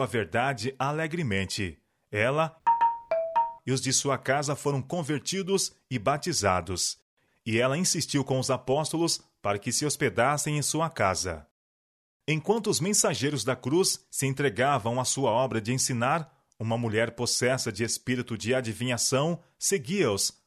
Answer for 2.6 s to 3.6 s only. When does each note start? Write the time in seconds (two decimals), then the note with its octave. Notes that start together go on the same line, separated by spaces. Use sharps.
2.67 A#5
2.81 A#5
3.11 E5
3.36 A#5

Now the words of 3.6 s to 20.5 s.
e os de sua casa foram convertidos e batizados. E ela insistiu com os apóstolos para que se hospedassem em sua casa. Enquanto os mensageiros da cruz se entregavam à sua obra de ensinar, uma mulher possessa de espírito de adivinhação seguia-os,